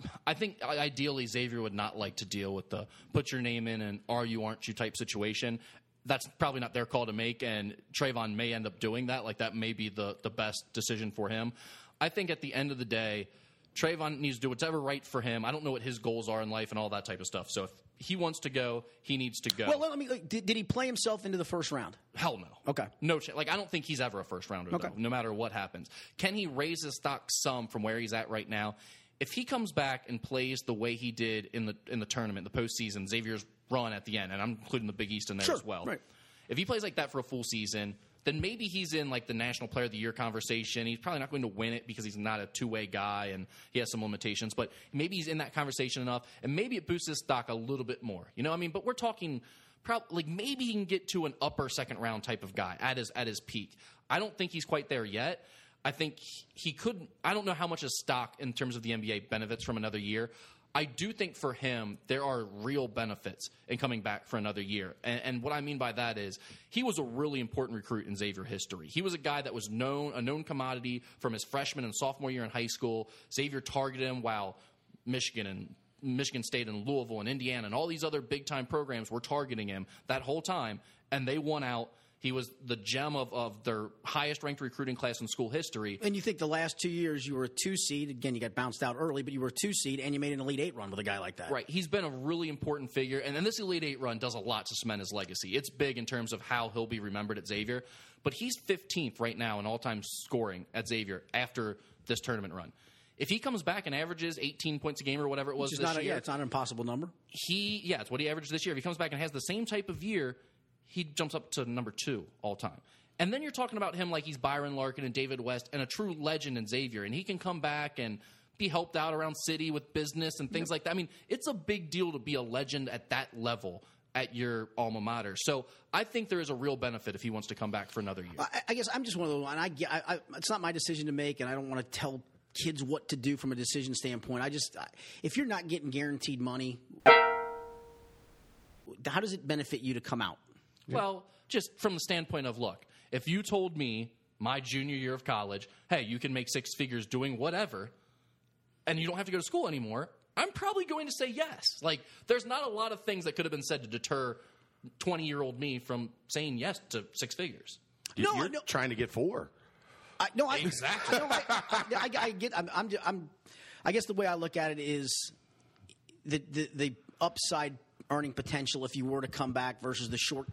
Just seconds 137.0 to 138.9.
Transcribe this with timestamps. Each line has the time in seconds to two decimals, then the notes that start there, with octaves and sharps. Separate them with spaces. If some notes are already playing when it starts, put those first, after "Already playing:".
137.06 A#4 E5 F5 G5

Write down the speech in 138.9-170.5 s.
how does it benefit you to come out? Well, just from the standpoint of look, if you told me my junior year of college, hey, you can make six figures doing whatever, and you don't have to go to school anymore, I'm probably going to say yes. Like, there's not a lot of things that could have been said to deter 20 year old me from saying yes to six figures. No, You're no. trying to get four. I, no, I, Exactly. I, no, I, I, I get. I'm, I'm, I'm. I guess the way I look at it is the, the the upside earning potential if you were to come back versus the short